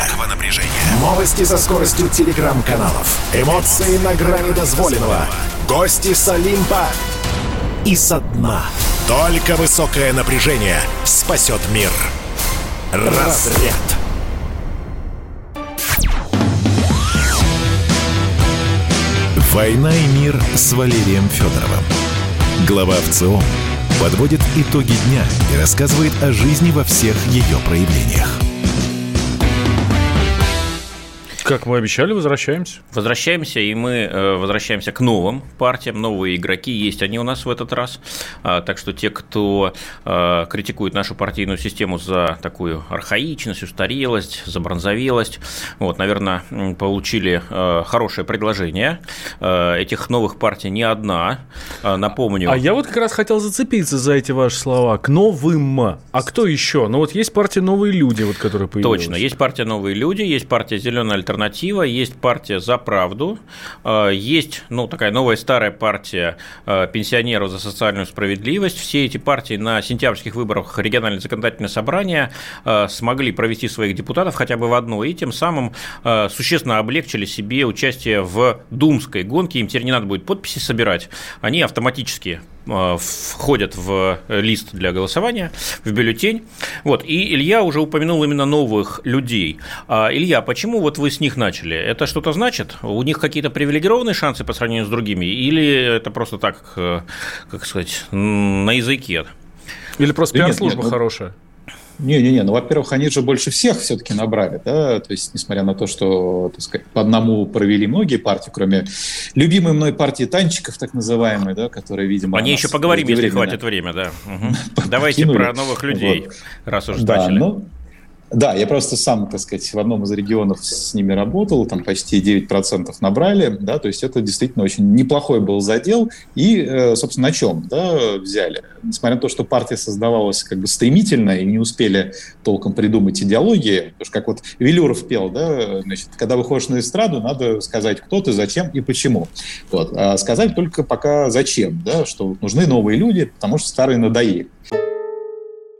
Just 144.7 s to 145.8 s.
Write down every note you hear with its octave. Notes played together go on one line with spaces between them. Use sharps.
G#4 A4 D#5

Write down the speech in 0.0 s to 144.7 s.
Высокого напряжения. Новости со скоростью телеграм-каналов. Эмоции на грани дозволенного. Гости с Олимпа и со дна. Только высокое напряжение спасет мир. Разряд. «Война и мир» с Валерием Федоровым. Глава ВЦО подводит итоги дня и рассказывает о жизни во всех ее проявлениях. Как мы обещали, возвращаемся. Возвращаемся, и мы э, возвращаемся к новым партиям. Новые игроки есть они у нас в этот раз. А, так что те, кто э, критикует нашу партийную систему за такую архаичность, устарелость, за бронзовелость, вот, наверное, получили э, хорошее предложение. Этих новых партий не одна. Напомню. А я вот как раз хотел зацепиться за эти ваши слова. К новым. А кто еще? Ну вот есть партия «Новые люди», вот, которая появилась. Точно. Есть партия «Новые люди», есть партия «Зеленая альтернатива», альтернатива, есть партия «За правду», э, есть ну, такая новая старая партия э, пенсионеров за социальную справедливость. Все эти партии на сентябрьских выборах региональное законодательное собрание э, смогли провести своих депутатов хотя бы в одно, и тем самым существенно облегчили себе участие в думской гонке. Им теперь не надо будет подписи собирать, они автоматически входят в лист для голосования, в бюллетень. Вот. И Илья уже упомянул именно новых людей. А, Илья, почему вот вы с них начали? Это что-то значит? У них какие-то привилегированные шансы по сравнению с другими? Или это просто так, э, как сказать, на языке? Или просто пиар-служба ну, хорошая? Не-не-не, ну, во-первых, они же больше всех все-таки набрали, да, то есть, несмотря на то, что, так сказать, по одному провели многие партии, кроме любимой мной партии танчиков, так называемой, да, которая, видимо... О ней еще поговорим, если хватит время, да. Давайте про новых людей, раз уж начали. Ну, да, я просто сам, так сказать, в одном из регионов с ними работал, там почти 9% набрали, да, то есть это действительно очень неплохой был задел. И, э, собственно, на чем да, взяли? Несмотря на то, что партия создавалась как бы стремительно и не успели толком придумать идеологии, потому что как вот Велюров пел, да, значит, когда выходишь на эстраду, надо сказать, кто ты, зачем и почему. Вот. А сказать только пока зачем, да, что нужны новые люди, потому что старые надоели.